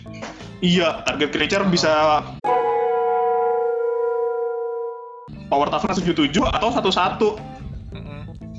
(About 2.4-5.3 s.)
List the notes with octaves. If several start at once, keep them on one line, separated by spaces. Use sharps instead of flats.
A#4 B4 F#5 G#5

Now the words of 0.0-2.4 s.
Iya target creature bisa